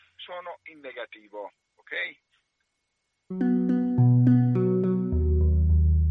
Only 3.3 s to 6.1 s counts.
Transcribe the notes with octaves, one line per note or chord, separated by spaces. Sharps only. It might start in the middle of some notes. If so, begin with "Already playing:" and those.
Already playing: F#3
B3
B3
B2
B3
F#3
F#3
D#2
D#2
D#2